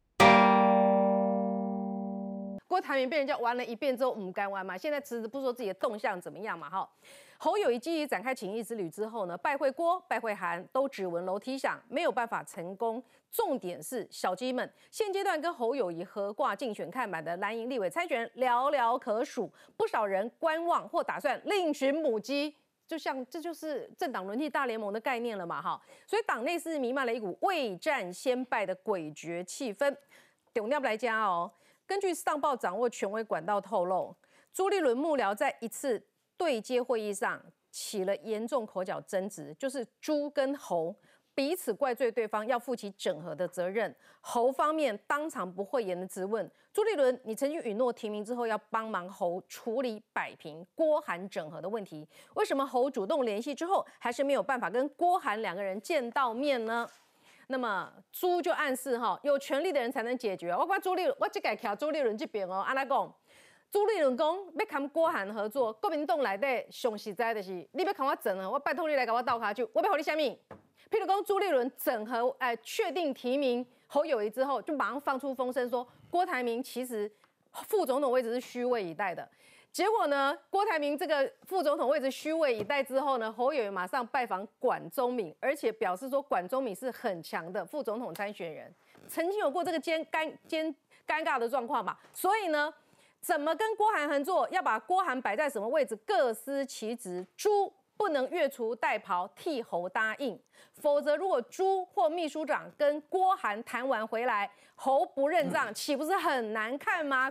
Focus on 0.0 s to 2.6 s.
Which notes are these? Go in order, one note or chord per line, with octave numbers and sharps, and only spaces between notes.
G3 A#3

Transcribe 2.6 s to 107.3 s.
郭台铭被人家玩了一遍之后，唔敢玩嘛。现在迟迟不说自己的动向怎么样嘛？哈，侯友谊积极展开情谊之旅之后呢，拜会郭、拜会韩，都只闻楼梯响，没有办法成功。重点是小鸡们现阶段跟侯友谊合挂竞选看板的蓝营立委参选寥寥可数，不少人观望或打算另寻母鸡。就像这就是政党轮替大联盟的概念了嘛，哈，所以党内是弥漫了一股未战先败的诡谲气氛。顶掉来家哦，根据上报掌握权威管道透露，朱立伦幕僚在一次对接会议上起了严重口角争执，就是猪跟猴。彼此怪罪对方要负起整合的责任，侯方面当场不讳言的质问朱立伦：“你曾经允诺提名之后要帮忙侯处理摆平郭韩整合的问题，为什么侯主动联系之后还是没有办法跟郭韩两个人见到面呢？”那么朱就暗示哈，有权力的人才能解决。我管朱立伦，我这改调朱立伦这边哦，阿拉讲朱立伦讲要跟郭韩合作，国民党来的上实在的是，你要看我整合，我拜托你来给我倒卡酒，我要和你下面。譬如讲朱立伦整合，哎，确定提名侯友谊之后，就马上放出风声说郭台铭其实副总统位置是虚位以待的。结果呢，郭台铭这个副总统位置虚位以待之后呢，侯友谊马上拜访管中敏，而且表示说管中敏是很强的副总统参选人，曾经有过这个艰尴艰尴尬的状况嘛。所以呢，怎么跟郭韩合作，要把郭韩摆在什么位置，各司其职。朱。不能越俎代庖替侯答应，否则如果朱或秘书长跟郭涵谈完回来，侯不认账，岂不是很难看吗？